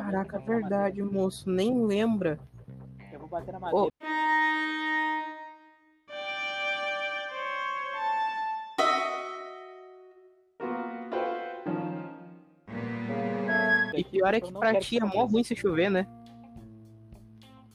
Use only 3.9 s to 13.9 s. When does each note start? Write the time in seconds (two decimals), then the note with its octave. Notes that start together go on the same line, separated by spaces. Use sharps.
4.02 D#4 A#5
6.10 D5 G5
7.31 C5 C#5
7.96 A5
8.78 F#4 D#5 E5
10.60 A#3 B3 F4 F#4 A#4
11.12 F4 F#4 A4 B4 C5 G5
11.66 D#3 F3 C#4
12.68 A#2 G3 B3
13.09 C#3
13.48 A3 G#6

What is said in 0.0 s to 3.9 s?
Caraca, verdade, moço, nem lembra. Eu vou bater na madeira.